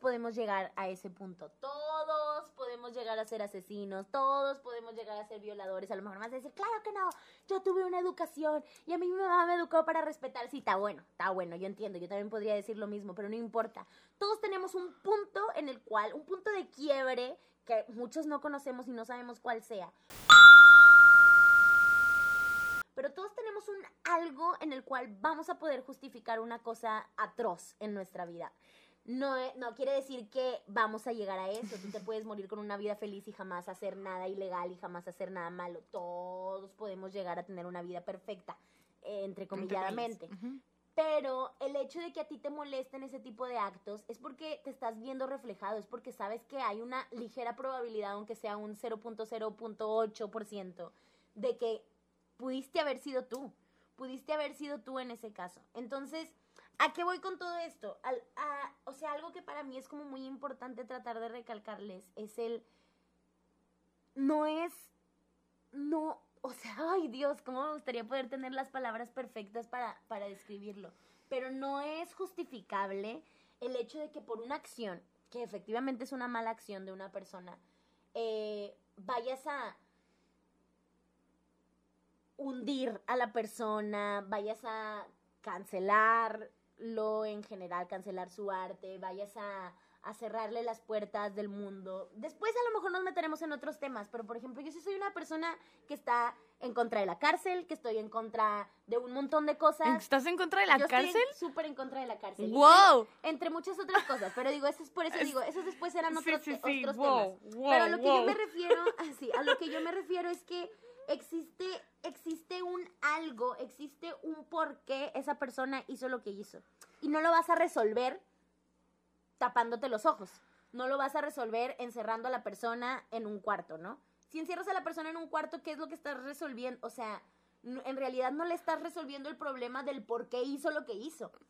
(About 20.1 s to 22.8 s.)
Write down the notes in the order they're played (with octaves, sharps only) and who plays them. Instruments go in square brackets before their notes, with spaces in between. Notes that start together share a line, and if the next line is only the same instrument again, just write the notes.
[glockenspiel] D#6 F6